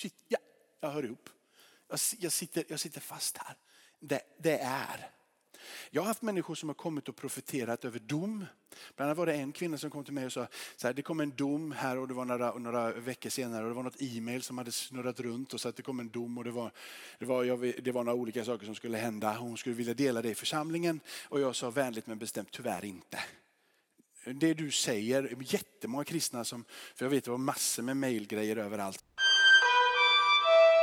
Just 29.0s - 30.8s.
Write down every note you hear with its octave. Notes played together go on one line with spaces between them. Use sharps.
G6
B4
D6
E5